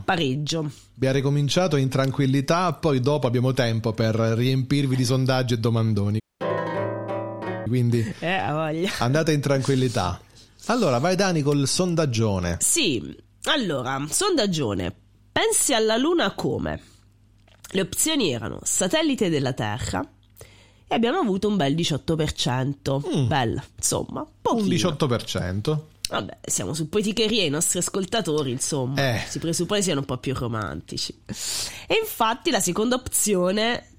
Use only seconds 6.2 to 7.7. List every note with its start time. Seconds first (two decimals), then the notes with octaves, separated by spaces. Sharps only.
6.41 A2 E3 G3 C4
6.50 F#4
6.57 E4
6.67 D#4
6.74 A2 G3
7.08 A2 G3
7.42 A2 F#3 D#4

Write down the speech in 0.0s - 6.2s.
Pareggio. Abbiamo ricominciato in tranquillità, poi dopo abbiamo tempo per riempirvi di sondaggi e domandoni,